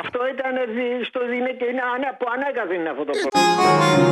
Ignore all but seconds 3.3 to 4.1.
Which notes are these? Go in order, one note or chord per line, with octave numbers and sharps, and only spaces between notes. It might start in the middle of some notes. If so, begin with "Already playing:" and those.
F3 G#3 G#4
G#3 F#4
D#3 F#3
F4
F#3
C#3 F3